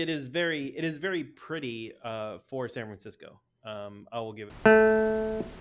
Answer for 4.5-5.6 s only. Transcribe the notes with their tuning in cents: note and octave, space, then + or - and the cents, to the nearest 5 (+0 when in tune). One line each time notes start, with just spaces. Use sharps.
A3 -10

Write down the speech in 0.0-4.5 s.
it is very it is very pretty uh for san francisco um i will give